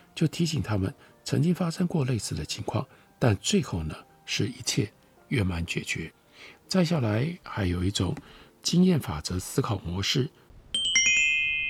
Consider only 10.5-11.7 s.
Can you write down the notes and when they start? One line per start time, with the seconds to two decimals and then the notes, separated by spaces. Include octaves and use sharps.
10.74 G7
10.85 F#7
10.96 C7
11.06 D#7
11.17 E7